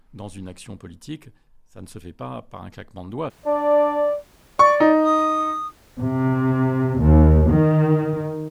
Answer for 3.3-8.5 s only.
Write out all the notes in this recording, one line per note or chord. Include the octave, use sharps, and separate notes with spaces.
D4 D5
D5 C#6
D#4
D#6
C3
D#2
D#3